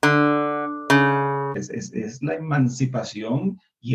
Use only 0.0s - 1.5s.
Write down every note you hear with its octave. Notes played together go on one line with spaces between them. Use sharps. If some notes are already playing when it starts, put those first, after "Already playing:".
D3
C#3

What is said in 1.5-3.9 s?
es, es, la emancipación y